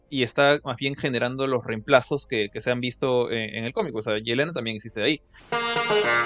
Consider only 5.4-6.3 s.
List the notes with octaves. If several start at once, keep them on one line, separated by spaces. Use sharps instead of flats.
A#3
A#3
G#3
A#2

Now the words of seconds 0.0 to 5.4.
Y está más bien generando los reemplazos que, se han visto en, el cómic. O sea, Yelena también existe ahí.